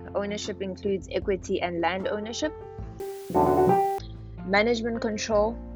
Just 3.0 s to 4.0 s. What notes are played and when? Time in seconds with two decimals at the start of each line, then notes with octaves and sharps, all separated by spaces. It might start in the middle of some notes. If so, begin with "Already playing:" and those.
Already playing: G4
3.34 E2 D3 A3 C#4 F#4
3.46 F#4
3.57 F#4
3.69 G4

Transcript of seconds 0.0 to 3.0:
Ownership includes equity and land ownership,